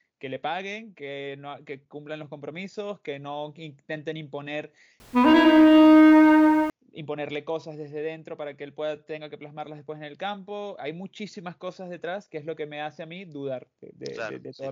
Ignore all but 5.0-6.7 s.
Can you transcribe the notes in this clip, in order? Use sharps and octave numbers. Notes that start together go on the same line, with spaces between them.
B3
D#4
E4
D#4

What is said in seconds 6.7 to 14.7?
imponerle cosas desde dentro para que él pueda tenga que plasmarlas después en el campo. Hay muchísimas cosas detrás que es lo que me hace a mí dudar de, toda